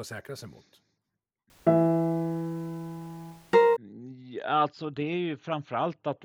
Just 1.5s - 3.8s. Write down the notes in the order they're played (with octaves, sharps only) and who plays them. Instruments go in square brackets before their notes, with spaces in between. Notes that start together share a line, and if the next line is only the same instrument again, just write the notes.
[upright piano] E3 E5
[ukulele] A#4 C5